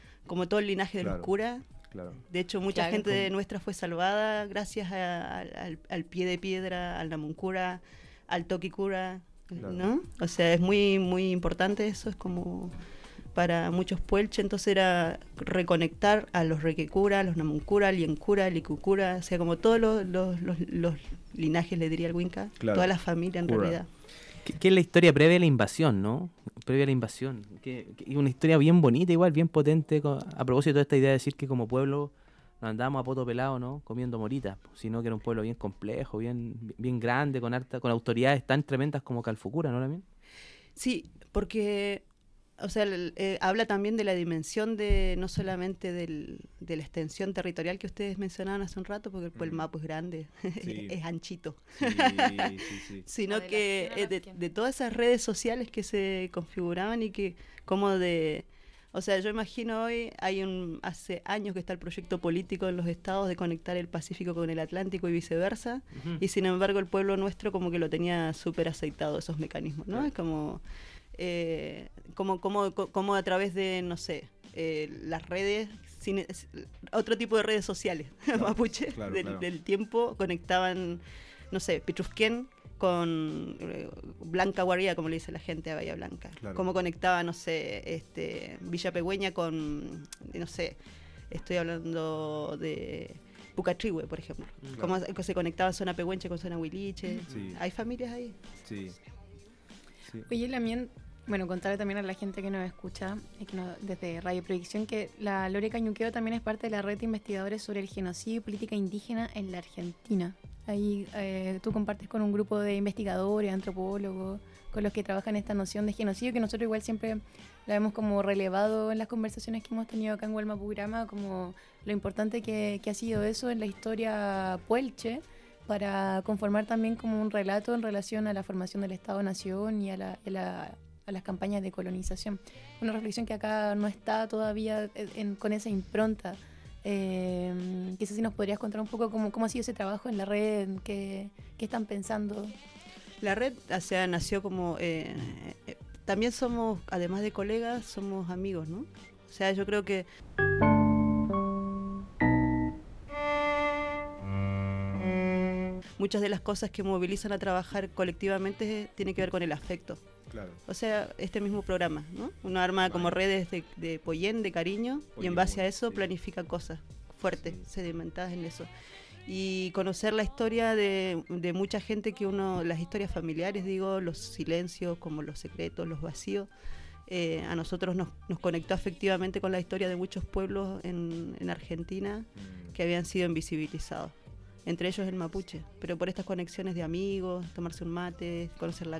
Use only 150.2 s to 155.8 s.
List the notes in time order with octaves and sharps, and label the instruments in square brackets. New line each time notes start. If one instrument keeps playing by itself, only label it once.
[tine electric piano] G1 G4 G#6
G1 A3 D4 C6 C#7
G3 C#6
B1 B3 D#4 A5 A#6 B6
[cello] D4
G2
F#3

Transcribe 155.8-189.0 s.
muchas de las cosas que movilizan a trabajar colectivamente tienen que ver con el afecto. Claro. O sea, este mismo programa, ¿no? Uno arma como redes de, de pollén, de cariño, y en base a eso sí. planifica cosas fuertes, Sí. sedimentadas en eso. Y conocer la historia de, de mucha gente que uno, las historias familiares, digo, los silencios, como los secretos, los vacíos, eh, a nosotros nos, nos conectó afectivamente con la historia de muchos pueblos en, en Argentina Mm, que habían sido invisibilizados. Entre ellos el mapuche, pero por estas conexiones de amigos, tomarse un mate, conocer la